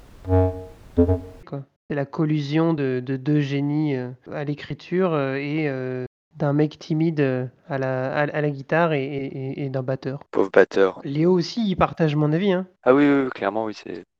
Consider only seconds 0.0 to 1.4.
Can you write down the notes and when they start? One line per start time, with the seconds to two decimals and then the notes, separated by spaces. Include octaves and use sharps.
0.27 F#2
0.97 F2
1.08 F#2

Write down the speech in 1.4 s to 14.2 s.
quoi. C'est la collusion de, de deux génies euh, à l'écriture euh, et euh, d'un mec timide euh, à la, à, à la guitare et, et- et d'un batteur. Pauvre batteur. Léo aussi, il partage mon avis, hein. Ah oui, oui, oui, clairement, oui, c'est.